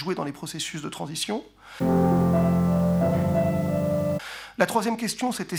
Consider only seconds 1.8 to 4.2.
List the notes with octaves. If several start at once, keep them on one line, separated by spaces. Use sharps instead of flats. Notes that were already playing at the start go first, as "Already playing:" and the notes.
Already playing: F2 C3 F3 A3
G4
G4
F4
E5
D5
G1 G2 F3 E5
E5
D5
D5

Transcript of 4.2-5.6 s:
La troisième question, c'était